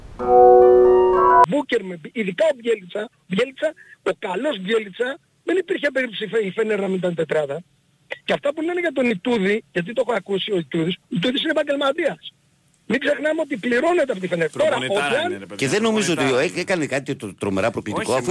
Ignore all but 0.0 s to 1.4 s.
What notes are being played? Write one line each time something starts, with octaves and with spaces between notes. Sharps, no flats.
B2 F#3
D5
A#5
E4 C5 C#5
B4 D#5 F5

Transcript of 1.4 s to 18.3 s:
Μπούκερ, με... ειδικά ο Μπιέλιτσα, Μπιέλιτσα, ο καλός Μπιέλιτσα, δεν υπήρχε περίπτωση η Φε- η Φενέρ να μην ήταν τετράδα. Και αυτά που λένε για τον Ιτούδη, γιατί το έχω ακούσει ο Ιτούδης, ο Ιτούδης είναι επαγγελματίας. Μην ξεχνάμε ότι πληρώνεται από τη Φενέρ. Τώρα, ο Γιάννη- Και δεν νομίζω ότι έ- έκανε κάτι το τρομερά προκλητικό, Όχι, αφού